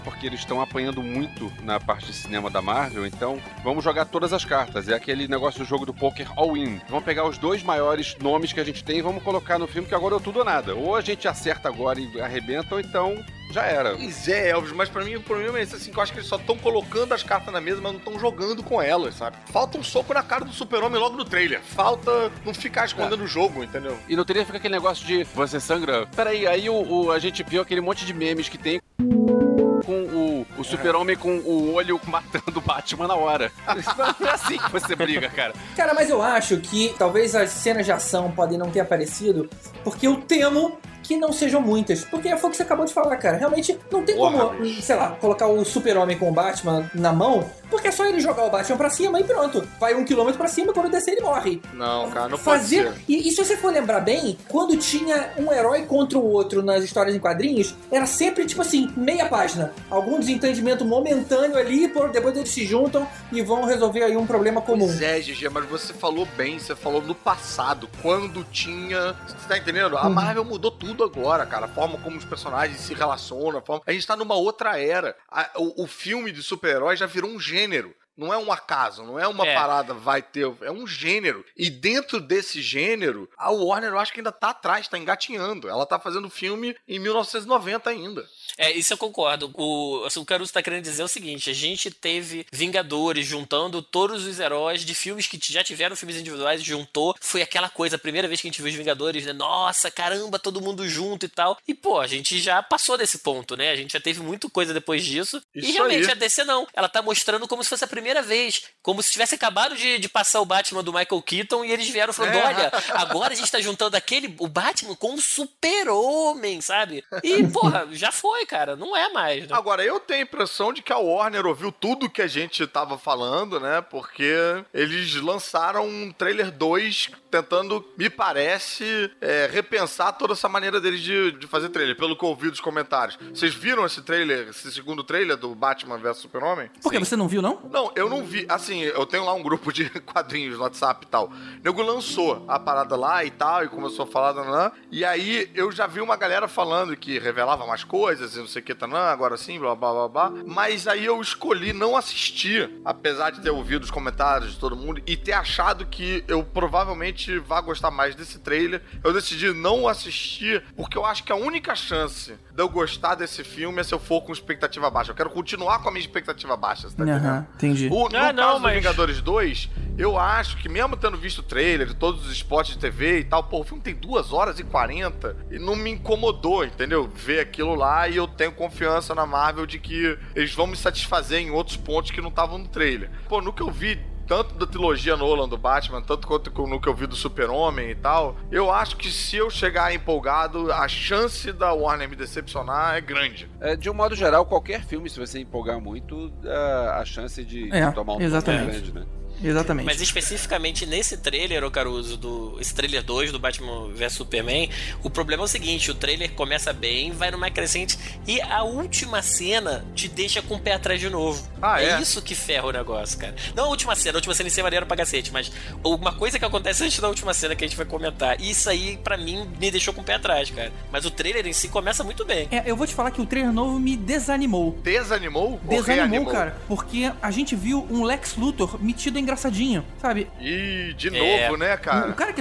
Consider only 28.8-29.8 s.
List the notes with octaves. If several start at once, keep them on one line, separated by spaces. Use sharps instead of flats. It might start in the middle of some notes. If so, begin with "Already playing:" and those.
B3
A3
B4
C#4
A4